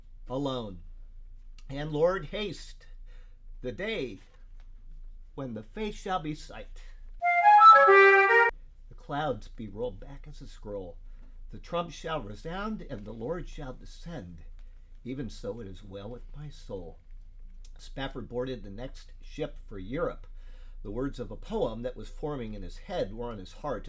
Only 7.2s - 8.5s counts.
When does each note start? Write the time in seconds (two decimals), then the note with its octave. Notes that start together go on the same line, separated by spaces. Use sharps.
7.23 F5
7.42 G#5
7.60 E6
7.74 C#5
7.86 G4
8.28 A#4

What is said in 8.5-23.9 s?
the clouds be rolled back as a scroll, the trump shall resound, and the Lord shall descend. Even so it is well with my soul. Spafford boarded the next ship for Europe. The words of a poem that was forming in his head were on his heart